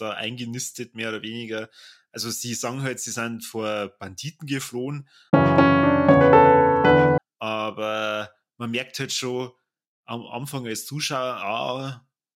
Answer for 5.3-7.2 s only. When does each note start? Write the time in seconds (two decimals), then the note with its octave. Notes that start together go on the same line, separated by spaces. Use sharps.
5.33 F#2 C#3 E3 C#4
5.58 C#4
5.83 D4
6.08 E2 C#3 E3 C#5
6.21 B4
6.33 A4
6.44 B4
6.84 E2 D3 B4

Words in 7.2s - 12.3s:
aber man merkt halt schon am Anfang als Zuschauer, ah,